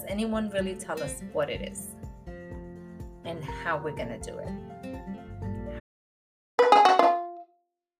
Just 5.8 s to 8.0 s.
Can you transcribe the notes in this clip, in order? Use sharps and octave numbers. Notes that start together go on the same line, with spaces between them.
B4
G#4
F#4
F4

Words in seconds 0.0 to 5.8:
anyone really tell us what it is and how we're going to do it?